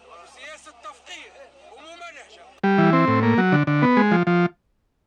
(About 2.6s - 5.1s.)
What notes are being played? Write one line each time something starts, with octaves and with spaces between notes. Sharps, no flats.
G3
E3
C4
A2
A#3
F#3
D3
D3
B3
G#3
F3
F3